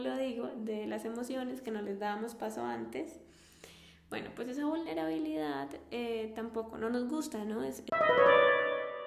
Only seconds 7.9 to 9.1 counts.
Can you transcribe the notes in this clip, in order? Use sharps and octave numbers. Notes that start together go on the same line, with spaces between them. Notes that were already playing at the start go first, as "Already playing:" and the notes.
E5
D#5
B4
C#5
D5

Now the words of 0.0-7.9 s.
lo digo, de las emociones que no les dábamos paso antes, bueno, pues esa vulnerabilidad eh, tampoco no nos gusta, ¿no? Es